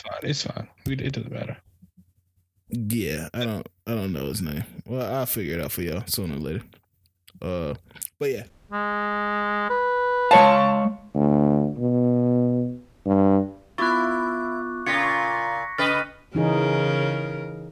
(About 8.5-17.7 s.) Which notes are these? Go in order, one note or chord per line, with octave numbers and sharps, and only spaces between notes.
G#3
B4
G#3 C#5 F5 A5
D2
B2
G2
B3 E4 F4 C#6 D6 F#6 A6
A#2 C#3 F4 G#6 A#6 B6 C#7
C#6
C#3 B4 D#5 F6 A6 B6 D#7
C#3 E3 D#4 G#4 A#4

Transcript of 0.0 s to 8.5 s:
fine. It's fine. We- It doesn't matter. Yeah, I don't, I don't know his name. Well, I'll figure it out for y'all sooner or later. Uh, but yeah,